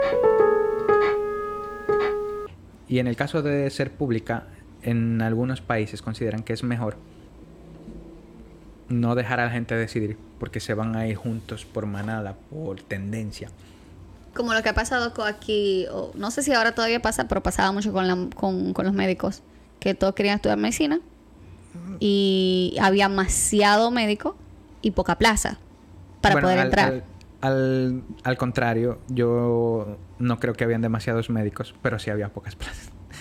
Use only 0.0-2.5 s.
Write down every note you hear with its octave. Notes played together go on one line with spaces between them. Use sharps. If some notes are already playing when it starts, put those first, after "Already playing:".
Already playing: C#5
B4
A4
G#4
G#4
G#4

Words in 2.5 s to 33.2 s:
Y en el caso de ser pública, en algunos países consideran que es mejor no dejar a la gente decidir porque se van a ir juntos por manada, por tendencia. Como lo que ha pasado aquí, no sé si ahora todavía pasa, pero pasaba mucho con, con, los médicos, que todos querían estudiar medicina y había demasiado médico y poca plaza para poder entrar. Al, al, contrario, yo no creo que habían demasiados médicos, pero sí había pocas plazas.